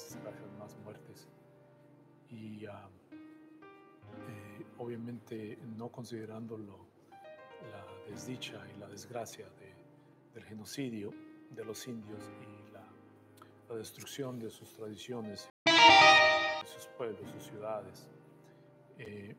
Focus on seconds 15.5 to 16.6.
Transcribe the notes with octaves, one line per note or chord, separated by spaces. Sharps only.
E4
A#4
G4
D#5